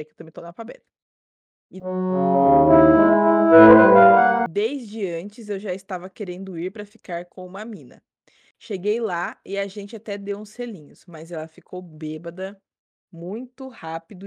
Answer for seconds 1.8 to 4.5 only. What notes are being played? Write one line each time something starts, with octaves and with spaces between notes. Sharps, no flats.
F#3
C#3
D#2
E4
G#3
E4
A2 B4
C5
B4
G3
F5
A#3
F#5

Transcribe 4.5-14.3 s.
desde antes eu já estava querendo ir para ficar com uma mina. Cheguei lá e a gente até deu uns selinhos, mas ela ficou bêbada muito rápido